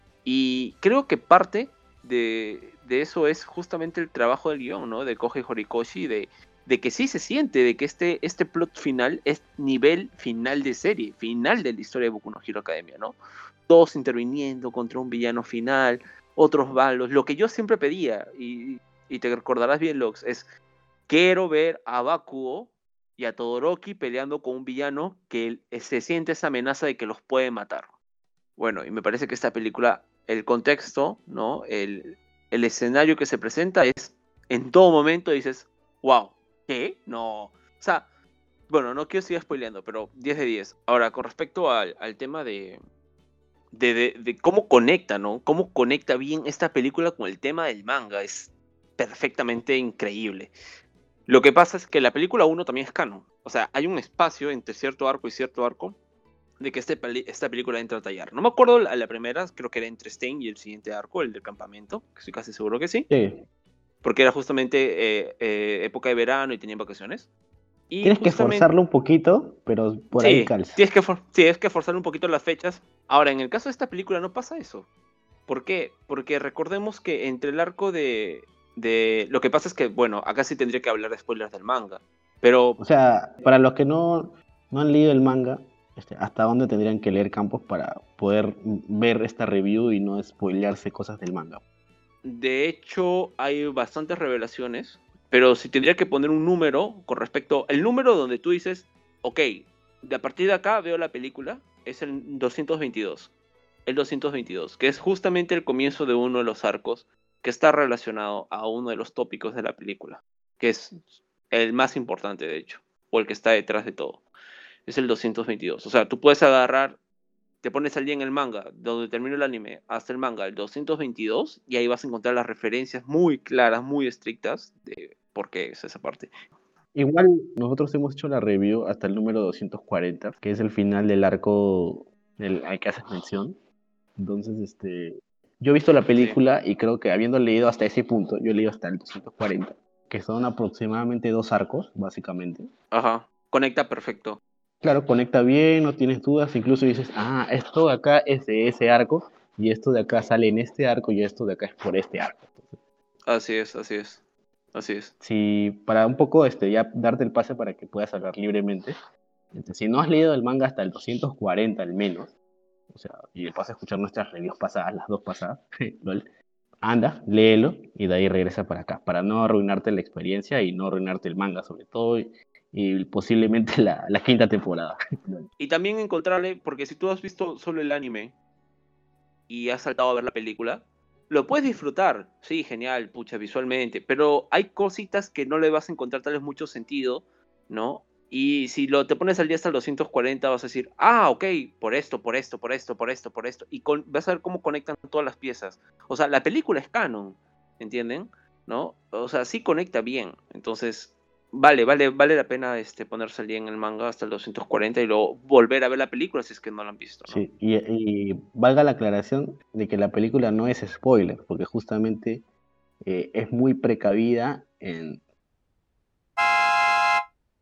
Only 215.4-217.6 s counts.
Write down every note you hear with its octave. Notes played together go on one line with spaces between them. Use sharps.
F5 G#5 C6 E6